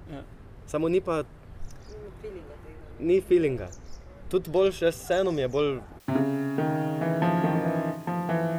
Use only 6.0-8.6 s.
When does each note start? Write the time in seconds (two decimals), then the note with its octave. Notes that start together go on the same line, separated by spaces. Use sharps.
6.08 C3
6.15 C#3
6.58 D#3
7.01 E3
7.22 F3
7.44 D#3
7.55 D#3
7.65 E3
8.07 F3
8.29 E3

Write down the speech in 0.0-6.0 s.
ja. Samo ni pa ni feelinga. Tudi bolj še vseeno mi je bolj,